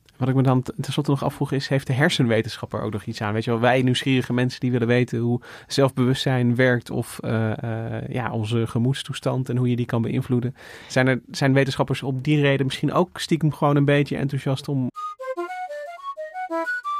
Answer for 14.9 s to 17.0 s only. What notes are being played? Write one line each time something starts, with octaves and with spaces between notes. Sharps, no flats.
D#6
C5
F4
F#5
D5
F5
C#6
D#5
F#5
E4
F#6
D6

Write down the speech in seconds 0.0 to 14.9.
Wat ik me dan tenslotte nog afvroeg is, heeft de hersenwetenschapper ook nog iets aan? Weet je wel, wij nieuwsgierige mensen die willen weten hoe zelfbewustzijn werkt of eh, eh, ja, onze gemoedstoestand en hoe je die kan beïnvloeden. Zijn, er, zijn wetenschappers op die reden misschien ook stiekem gewoon een beetje enthousiast om,